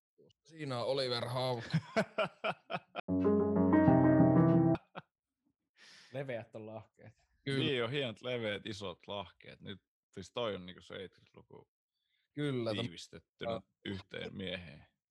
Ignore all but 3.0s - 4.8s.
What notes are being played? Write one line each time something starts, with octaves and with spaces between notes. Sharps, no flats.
F#2
G#3
G#3
F#2
D#4
C3
D#4
C3
E3
E3